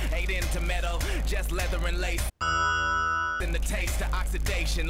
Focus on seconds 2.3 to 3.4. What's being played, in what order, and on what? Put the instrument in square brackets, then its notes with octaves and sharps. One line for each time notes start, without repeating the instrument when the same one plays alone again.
[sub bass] A1 [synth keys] E2 B5 [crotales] D#6 E6 F#6